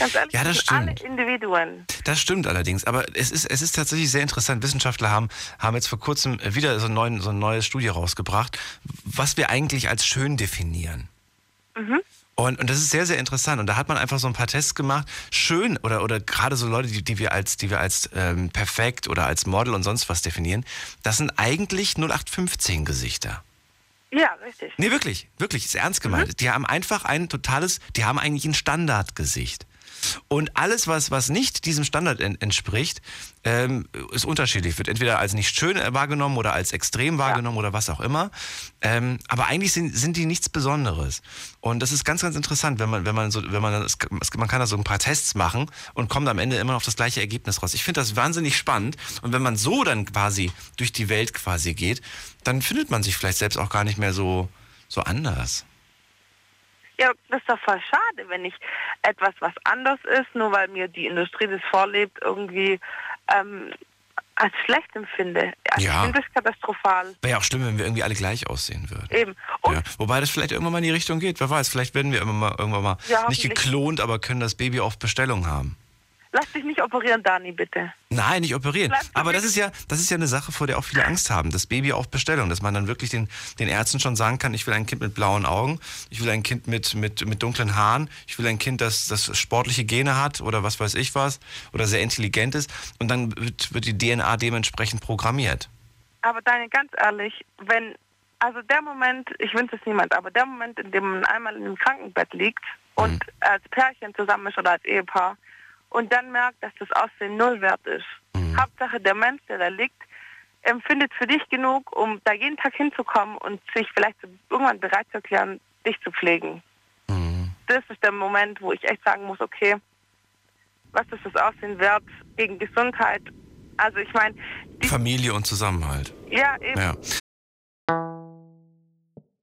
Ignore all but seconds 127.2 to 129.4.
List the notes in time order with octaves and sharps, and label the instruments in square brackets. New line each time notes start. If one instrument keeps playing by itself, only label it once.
[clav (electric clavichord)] E3